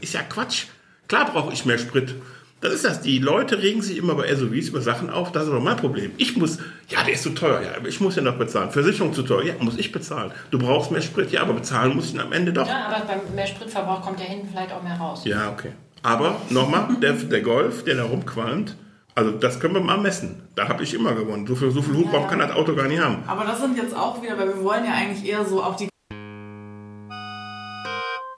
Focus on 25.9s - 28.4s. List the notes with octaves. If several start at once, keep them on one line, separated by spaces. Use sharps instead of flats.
G#2
F#5 D#6
A#4 C5 G6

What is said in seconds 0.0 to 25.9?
Ist ja Quatsch. Klar brauche ich mehr Sprit. Das ist das. Die Leute regen sich immer bei SUVs über Sachen auf. Das ist aber mein Problem. Ich muss, ja, der ist zu teuer. Ja, aber ich muss ja noch bezahlen. Versicherung zu teuer. Ja, muss ich bezahlen. Du brauchst mehr Sprit. Ja, aber bezahlen muss ich am Ende doch. Ja, aber beim mehr Spritverbrauch kommt ja hinten vielleicht auch mehr raus. Ja, okay. Aber nochmal, der, der Golf, der da rumqualmt, also das können wir mal messen. Da habe ich immer gewonnen. So viel, so viel Hubraum ja. kann das Auto gar nicht haben. Aber das sind jetzt auch wieder, weil wir wollen ja eigentlich eher so auch die